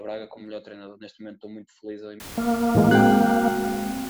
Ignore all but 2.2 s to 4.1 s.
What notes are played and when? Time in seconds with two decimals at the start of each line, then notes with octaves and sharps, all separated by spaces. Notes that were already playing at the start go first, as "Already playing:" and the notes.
2.37 A#3
2.75 A2 E3 G#3
2.91 G#3 C4 F#4 G5 F#6